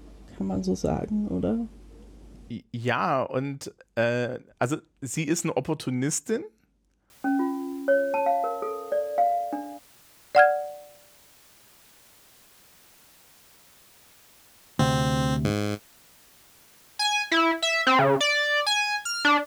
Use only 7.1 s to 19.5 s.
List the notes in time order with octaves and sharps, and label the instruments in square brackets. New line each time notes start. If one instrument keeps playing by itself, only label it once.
[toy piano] C#4
F4
C#5
A5
F5
A#4
A4
D5
F5
D4
[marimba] D5 F#5 F6 G#6
[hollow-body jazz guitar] D2 C3 [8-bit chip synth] C4
[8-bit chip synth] G#2
[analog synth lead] G#5
E4
E5
C4
C#3
D5
G#5
F6
D4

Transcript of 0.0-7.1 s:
kann man so sagen, oder? Ja, und äh, also sie ist eine Opportunistin.